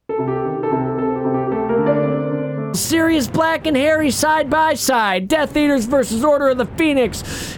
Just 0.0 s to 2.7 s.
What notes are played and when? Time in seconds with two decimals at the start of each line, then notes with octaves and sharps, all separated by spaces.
0.09 A4
0.19 C3
0.28 G4
0.45 D#3
0.63 A4
0.72 C3
0.98 C4 A4
1.15 G4
1.25 C3
1.34 G4
1.47 G4
1.52 A3 A4
1.69 A#3 A#4
1.78 D3
1.86 D4 D5
2.04 C4
2.31 D3
2.57 A3